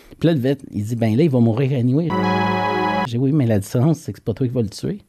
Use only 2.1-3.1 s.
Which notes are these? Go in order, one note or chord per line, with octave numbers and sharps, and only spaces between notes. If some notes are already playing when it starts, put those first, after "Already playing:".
Already playing: G#2 F#3 B5
G#5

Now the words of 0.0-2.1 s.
Puis là, le vet, il dit, ben là, il va mourir anyway.